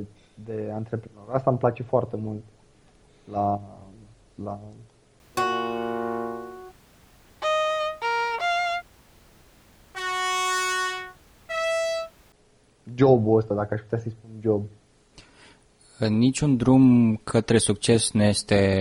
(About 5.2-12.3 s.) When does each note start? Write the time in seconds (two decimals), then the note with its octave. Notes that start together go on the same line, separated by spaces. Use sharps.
5.37 A#2 F#4
7.43 D#5
8.02 A#4
8.41 F5
9.95 F#4
11.50 E5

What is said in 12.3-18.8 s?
jobul ăsta, dacă aș putea să-i spun job. Niciun drum către succes nu este